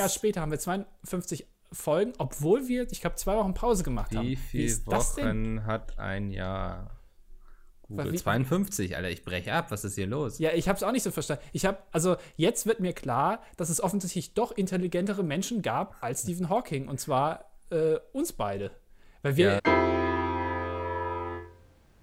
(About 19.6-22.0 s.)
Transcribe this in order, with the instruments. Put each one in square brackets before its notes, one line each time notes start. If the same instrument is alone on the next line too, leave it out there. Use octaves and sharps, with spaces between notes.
[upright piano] F2 E4 G4 B5 G6 C7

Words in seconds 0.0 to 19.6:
Jahr später haben wir 52 Folgen, obwohl wir, ich glaube, zwei Wochen Pause gemacht haben. Wie viele? Wochen hat ein Jahr? Google Wie- 52, Alter, ich breche ab. Was ist hier los? Ja, ich habe es auch nicht so verstanden. Ich habe, also jetzt wird mir klar, dass es offensichtlich doch intelligentere Menschen gab als Stephen Hawking und zwar äh, uns beide. Weil wir, Ja.